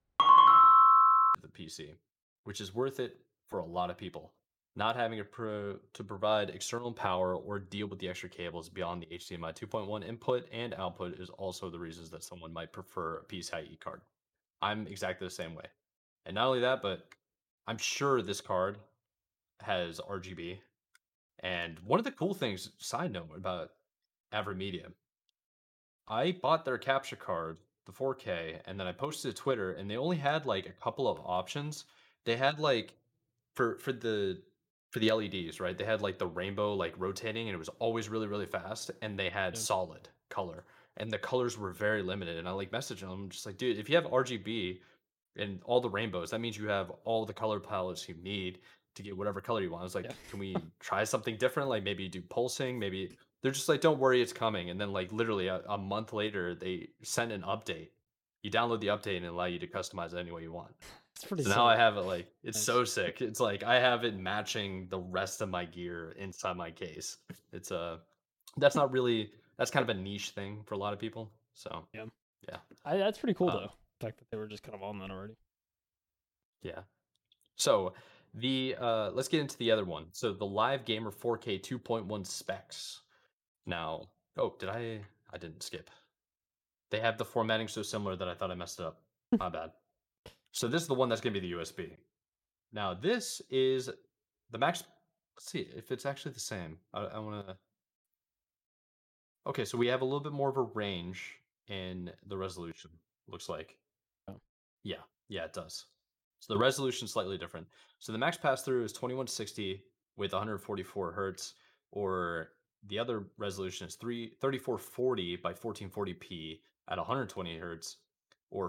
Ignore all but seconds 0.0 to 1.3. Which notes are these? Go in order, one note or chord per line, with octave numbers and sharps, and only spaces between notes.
C#6
C6
C#6
E6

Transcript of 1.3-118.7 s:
the PC, which is worth it for a lot of people. Not having pro- to provide external power or deal with the extra cables beyond the HDMI 2.1 input and output is also the reasons that someone might prefer a PCIe card. I'm exactly the same way. And not only that, but I'm sure this card has RGB. And one of the cool things, side note about AverMedia, I bought their capture card, the 4K, and then I posted to Twitter, and they only had like a couple of options. They had like for for the for the LEDs, right? They had like the rainbow like rotating, and it was always really really fast, and they had Yeah. solid color, and the colors were very limited. And I like messaging them, I'm just like, dude, if you have RGB and all the rainbows, that means you have all the color palettes you need to get whatever color you want. I was like, Yeah. can we try something different? Like maybe do pulsing, maybe they're just like, don't worry, it's coming. And then like literally a, a month later, they sent an update. You download the update and allow you to customize it any way you want. It's pretty. So now. I have it like it's Nice. so sick. It's like I have it matching the rest of my gear inside my case. It's a that's not really that's kind of a niche thing for a lot of people. So yeah I, that's pretty cool Um, though. The fact that they were just kind of on that already. Yeah. So the uh let's get into the other one. So the Live Gamer 4K 2.1 specs. Now, oh, did I I didn't skip. They have the formatting so similar that I thought I messed it up. My bad. So this is the one that's going to be the USB. Now, this is the max let's see if it's actually the same. I, I want to Okay, so we have a little bit more of a range in the resolution. Looks like. Yeah, yeah, it does. So the resolution is slightly different. So the max pass through is 2160 with 144 hertz, or the other resolution is 3 3440 by 1440p at 120 hertz, or